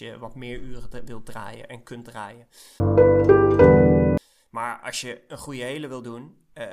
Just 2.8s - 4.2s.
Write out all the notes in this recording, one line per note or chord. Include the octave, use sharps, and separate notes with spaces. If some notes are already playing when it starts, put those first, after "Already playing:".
Already playing: G1 G2 E3
B4
G4
E1 E2 D3 G3 B3 B4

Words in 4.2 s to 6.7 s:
Maar als je een goede hele wil doen,